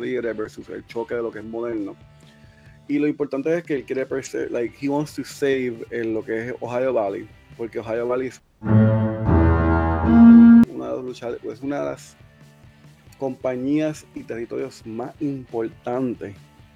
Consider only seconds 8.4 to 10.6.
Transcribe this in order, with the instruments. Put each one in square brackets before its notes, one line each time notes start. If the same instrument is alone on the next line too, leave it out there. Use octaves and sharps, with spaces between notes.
[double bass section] A2
E2
A#3